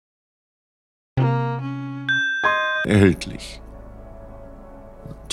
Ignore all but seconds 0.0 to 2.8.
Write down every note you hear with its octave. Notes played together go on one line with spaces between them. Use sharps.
C3 A#3
C#4
G6
D#5 C6 G#6